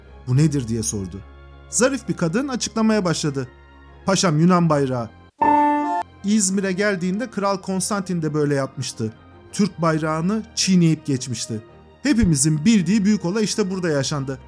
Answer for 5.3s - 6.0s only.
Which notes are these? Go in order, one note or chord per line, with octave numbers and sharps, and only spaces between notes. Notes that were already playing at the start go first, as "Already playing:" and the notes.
D4 A5
F4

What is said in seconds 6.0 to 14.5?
İzmir'e geldiğinde Kral Konstantin de böyle yapmıştı. Türk bayrağını çiğneyip geçmişti. Hepimizin bildiği büyük olay işte burada yaşandı.